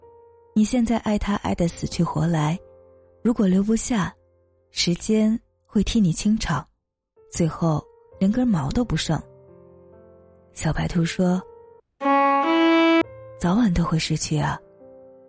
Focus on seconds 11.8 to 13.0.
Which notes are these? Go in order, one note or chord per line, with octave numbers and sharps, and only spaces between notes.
C#4
E4